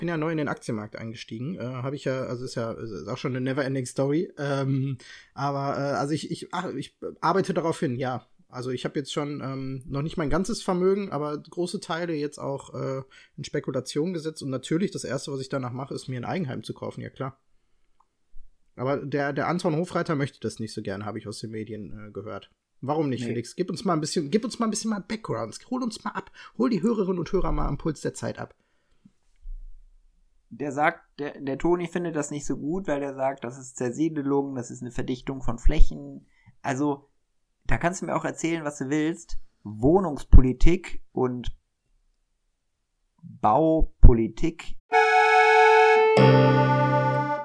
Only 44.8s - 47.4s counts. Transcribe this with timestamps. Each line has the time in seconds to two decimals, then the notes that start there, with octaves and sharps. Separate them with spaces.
44.92 A4 F#5 G#5
46.17 C2 D4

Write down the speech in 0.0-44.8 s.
bin ja neu in den Aktienmarkt eingestiegen. Äh, Habe ich ja, also ist ja ist auch schon eine never-ending Story. Ähm, aber äh, also ich, ich, ach, ich arbeite darauf hin, ja. Also ich habe jetzt schon ähm, noch nicht mein ganzes Vermögen, aber große Teile jetzt auch äh, in Spekulation gesetzt. Und natürlich das erste, was ich danach mache, ist mir ein Eigenheim zu kaufen, ja klar. Aber der, der Anton Hofreiter möchte das nicht so gern, habe ich aus den Medien äh, gehört. Warum nicht, Nee. Felix? Gib uns mal ein bisschen, gib uns mal ein bisschen mal Backgrounds. Hol uns mal ab. Hol die Hörerinnen und Hörer mal am Puls der Zeit ab. Der sagt, der, der Toni findet das nicht so gut, weil er sagt, das ist Zersiedelung, das ist eine Verdichtung von Flächen. Also, da kannst du mir auch erzählen, was du willst. Wohnungspolitik und Baupolitik